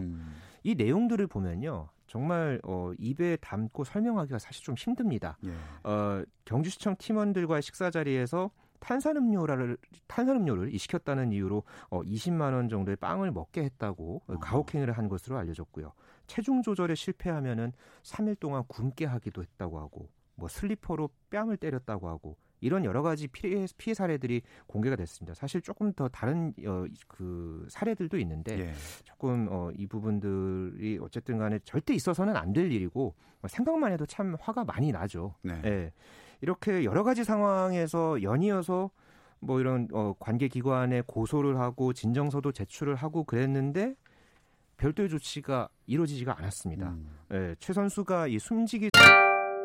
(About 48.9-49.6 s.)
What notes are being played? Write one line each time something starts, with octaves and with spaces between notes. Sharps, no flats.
G4 D5 F5 G5 A#5